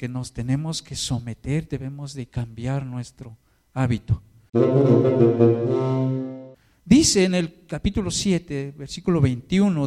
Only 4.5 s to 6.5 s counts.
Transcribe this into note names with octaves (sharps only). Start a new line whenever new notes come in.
A#2
C3
C#3
C3
A#2
C3
A#2
A#2
C3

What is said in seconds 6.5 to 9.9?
Dice en el capítulo 7, versículo 21,